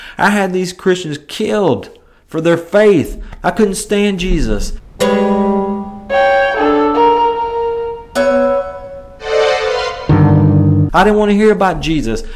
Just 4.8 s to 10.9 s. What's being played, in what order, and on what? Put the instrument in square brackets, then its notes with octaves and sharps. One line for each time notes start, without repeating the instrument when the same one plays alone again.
[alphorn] G3 [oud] G#3 B4 C#5
[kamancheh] C#5 G5
D4 A4
A#4
A#4
[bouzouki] B3 C#5 E5
[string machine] A4 C5 D5 D#5 F#5
B4 F5 C6
[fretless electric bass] G2 D3 D#3